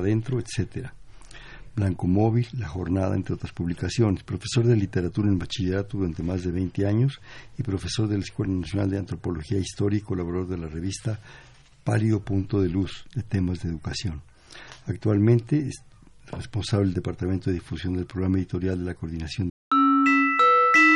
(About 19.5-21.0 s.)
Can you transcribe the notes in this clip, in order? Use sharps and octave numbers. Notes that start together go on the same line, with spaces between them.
C#4 E6
B6 E7
B4 E6
D#4 B6 E7